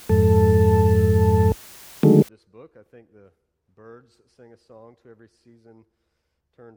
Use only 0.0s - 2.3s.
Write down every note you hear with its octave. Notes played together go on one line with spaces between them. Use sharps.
F2 G#2 A4
D3 D#3 F#3 G#3 A3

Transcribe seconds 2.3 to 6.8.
this book. I think the Byrds sing a song to every season, turn,